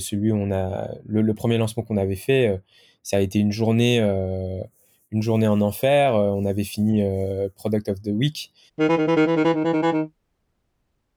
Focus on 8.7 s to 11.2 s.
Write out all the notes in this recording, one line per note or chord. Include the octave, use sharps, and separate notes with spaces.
D#3
E3
D#3
E3
D#3
E3
D#3
E3
D#3
E3
D#3
E3
D#3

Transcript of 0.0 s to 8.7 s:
celui où on a le, premier lancement qu'on avait fait, ça a été une journée, une journée en enfer. on avait fini Product of the Week,